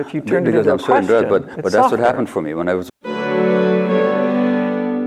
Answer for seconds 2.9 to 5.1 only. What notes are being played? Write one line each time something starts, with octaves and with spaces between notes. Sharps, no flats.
D3 F#3 A3 D4 B4
B4
D3 G3 B3 D4 C#5